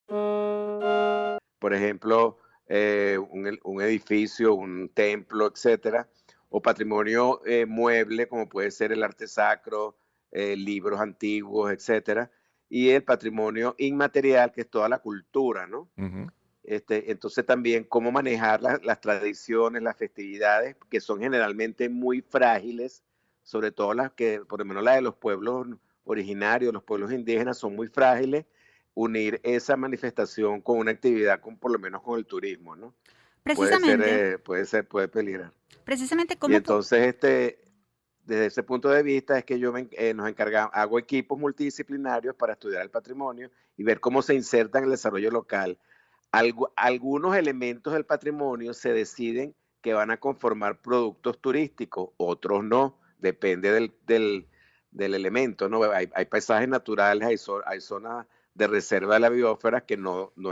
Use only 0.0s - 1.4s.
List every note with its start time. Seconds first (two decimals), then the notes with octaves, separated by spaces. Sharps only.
0.10 G#3
0.82 G#3 F5